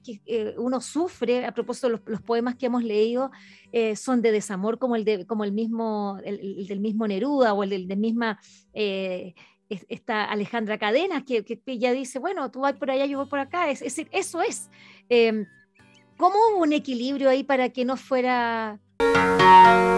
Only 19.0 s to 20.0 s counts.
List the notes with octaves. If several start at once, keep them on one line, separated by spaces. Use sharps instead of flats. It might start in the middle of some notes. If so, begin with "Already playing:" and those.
Already playing: C#4 A#4
F#2
F#3
A#3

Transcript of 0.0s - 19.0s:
que uno sufre, a propósito de los, poemas que hemos leído, son de desamor como el, de, como el, mismo, el, del mismo Neruda o el del, misma... esta Alejandra Cadenas, que, que, ella dice, bueno, tú vas por allá, yo voy por acá, es, decir, eso es. Em, ¿Cómo hubo un equilibrio ahí para que no fuera